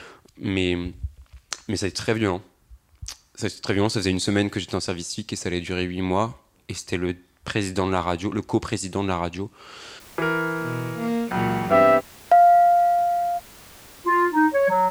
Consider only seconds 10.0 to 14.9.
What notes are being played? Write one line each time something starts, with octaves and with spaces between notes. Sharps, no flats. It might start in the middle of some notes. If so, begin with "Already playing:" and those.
E3 A#4
B2
A#3
C#2 A#2 E3 F#3
G2 B3 C4 G4 E5
F5
F4
D#4
C#5
F#3